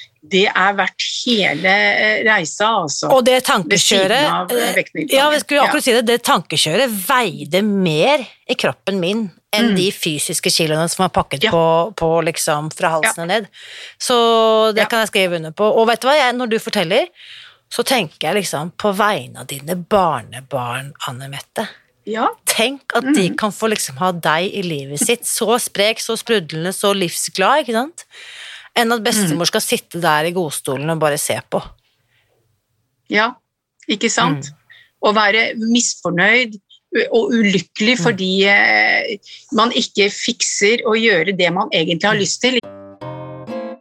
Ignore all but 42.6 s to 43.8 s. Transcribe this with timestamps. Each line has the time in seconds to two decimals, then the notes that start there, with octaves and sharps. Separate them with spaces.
42.63 G2
43.01 F2 C3 D#4
43.47 A3 A#3 C#4 E4 C5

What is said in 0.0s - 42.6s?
det er verdt hele eh, reisa, altså. Og det tankekjøret eh, Ja, vi skulle akkurat si det. Det tankekjøret veide mer i kroppen min enn mm. de fysiske kiloene som var pakket ja. på, på, liksom fra halsen og ned. Så det ja. kan jeg skrive under på. Og vet du hva, jeg, når du forteller, så tenker jeg liksom på vegne av dine barnebarn, Anne Mette. Ja. Tenk at de mm. kan få liksom ha deg i livet sitt, så sprek, så sprudlende, så livsglad, ikke sant? Enn at bestemor mm. skal sitte der i godstolen og bare se på. Ja, ikke sant? Mm. Å være misfornøyd og ulykkelig mm. fordi eh, man ikke fikser å gjøre det man egentlig har lyst til.